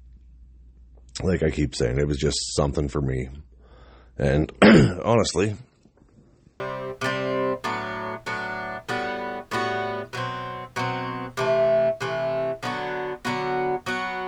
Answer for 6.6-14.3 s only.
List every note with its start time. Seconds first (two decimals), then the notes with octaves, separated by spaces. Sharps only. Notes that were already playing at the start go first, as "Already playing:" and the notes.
Already playing: C3 G3 C4
7.01 C3 G3 C4
7.64 A2 F#3 B3 D4
8.26 A2 F#3 B3 D4
8.89 A2 G3 B3 F#4
9.51 A2 G3 B3 F#4
10.13 B2 F#3 C4
10.76 B2 F#3 C4
11.37 C3 E3 A3
12.01 C3 E3 A3
12.63 D3 F#3 B3 F#4
13.25 D3 F#3 B3 F#4
13.86 F#3 B3 F#4